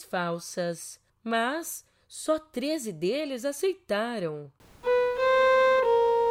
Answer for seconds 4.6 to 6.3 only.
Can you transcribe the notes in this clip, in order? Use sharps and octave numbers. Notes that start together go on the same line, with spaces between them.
B4
C5
A#4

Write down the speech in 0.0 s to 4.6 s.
falsas. Mas só 13 deles aceitaram.